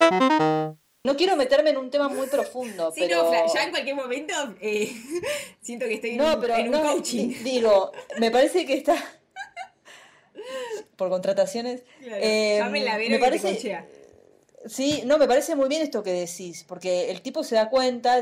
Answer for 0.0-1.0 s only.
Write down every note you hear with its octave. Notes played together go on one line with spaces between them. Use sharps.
E4
F#3
C4
D#4
D#3